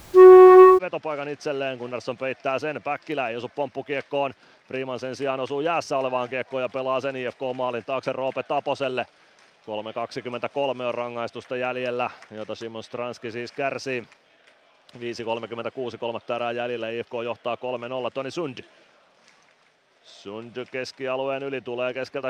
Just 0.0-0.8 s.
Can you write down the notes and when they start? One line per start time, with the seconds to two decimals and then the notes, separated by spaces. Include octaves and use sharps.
0.15 F#4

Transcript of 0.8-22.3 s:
vetopaikan itselleen, Gunnarsson peittää sen, Päkkilä ei osu pomppukiekkoon, Freeman sen sijaan osuu jäässä olevaan kiekkoon ja pelaa sen IFK maalin taakse Roope Taposelle. 3.23 on rangaistusta jäljellä, jota Simon Stranski siis kärsii. 5.36, kolmatta erää jäljellä, IFK johtaa 3-0, Toni Sund Sund keskialueen yli tulee keskeltä